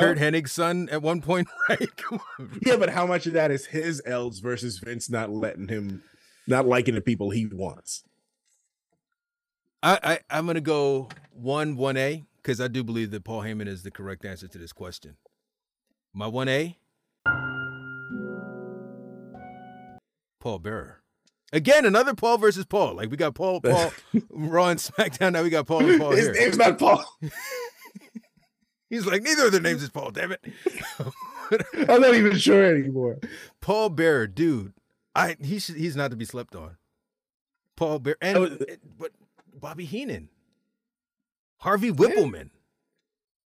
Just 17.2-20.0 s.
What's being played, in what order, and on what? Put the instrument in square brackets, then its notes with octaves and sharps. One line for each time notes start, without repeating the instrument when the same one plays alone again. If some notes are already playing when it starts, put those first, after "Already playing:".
[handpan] C3 [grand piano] F6
[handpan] F#3 G#3 B3
F#5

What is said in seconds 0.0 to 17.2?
Curt Hennig's son at one point, right? Yeah, but how much of that is his L's versus Vince not letting him, not liking the people he wants? I, I I'm gonna go one one A because I do believe that Paul Heyman is the correct answer to this question. My one A,